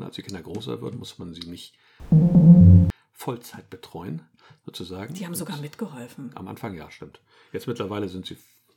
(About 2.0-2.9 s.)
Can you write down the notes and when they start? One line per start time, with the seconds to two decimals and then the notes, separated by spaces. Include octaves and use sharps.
2.12 D#3
2.22 F3
2.35 F3
2.42 D#3
2.47 F3
2.61 F#2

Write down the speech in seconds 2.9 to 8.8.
Vollzeit betreuen, sozusagen. die haben sogar mitgeholfen. Am Anfang ja, stimmt. Jetzt mittlerweile sind sie,